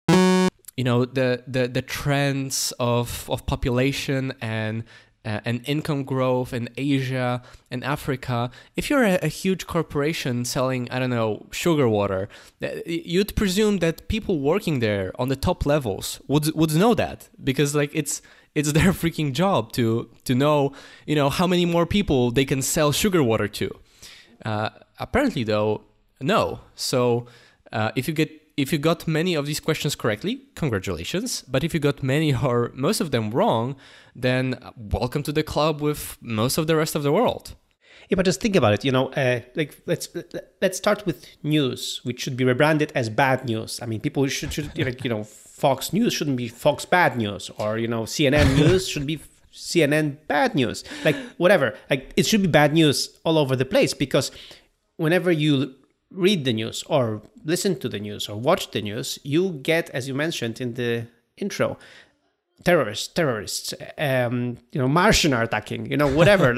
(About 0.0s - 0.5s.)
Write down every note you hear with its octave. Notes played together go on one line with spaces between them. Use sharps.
E3
F#3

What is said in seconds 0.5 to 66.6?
you know the the, the trends of of population and uh, and income growth in Asia and Africa. If you're a, a huge corporation selling, I don't know, sugar water, uh, you'd presume that people working there on the top levels would would know that because like it's it's their freaking job to to know you know how many more people they can sell sugar water to. Uh, apparently, though, no. So uh, if you get if you got many of these questions correctly, congratulations. But if you got many or most of them wrong, then welcome to the club with most of the rest of the world. Yeah, but just think about it. You know, uh, like let's let's start with news, which should be rebranded as bad news. I mean, people should should like you know, Fox News shouldn't be Fox Bad News, or you know, CNN News should be CNN Bad News. Like whatever, like it should be bad news all over the place because whenever you read the news or listen to the news or watch the news, you get, as you mentioned in the intro, terrorists, terrorists, um, you know, Martian are attacking, you know, whatever.